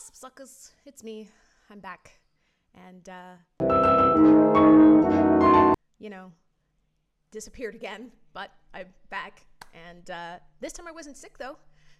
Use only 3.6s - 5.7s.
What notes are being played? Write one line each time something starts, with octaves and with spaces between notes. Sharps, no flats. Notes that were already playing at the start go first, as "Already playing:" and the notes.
Already playing: C2 C3 E3
E6
E6
E6
D#3 A3 D#4 G#4 C5
C#6
F#2 E3 A3 D#4 F#4
C6
A5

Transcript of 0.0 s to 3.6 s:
What's up, suckers? It's me. I'm back. And, uh,